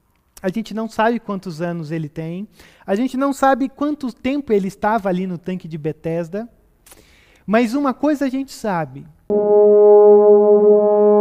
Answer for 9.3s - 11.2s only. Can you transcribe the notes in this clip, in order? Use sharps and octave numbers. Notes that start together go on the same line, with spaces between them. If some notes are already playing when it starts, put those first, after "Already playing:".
Already playing: G#3
G#3